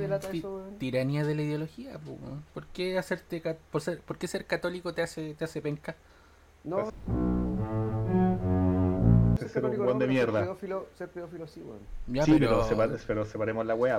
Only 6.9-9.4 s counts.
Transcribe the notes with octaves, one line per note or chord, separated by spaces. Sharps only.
B1
A2
F#3
F#2
A#1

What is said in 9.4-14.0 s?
ser ser un buen no, de pero ser mierda. pedófilo, ser pedófilo sí, weón. Ya, sí, pero, pero, separe- pero separemos la weá,